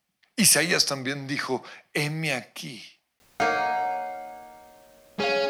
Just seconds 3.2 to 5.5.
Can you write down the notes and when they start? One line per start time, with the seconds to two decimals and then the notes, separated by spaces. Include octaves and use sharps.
3.40 A#3 D#4 C#5 D#5 F5 F#5
5.20 C#4 G#4 F5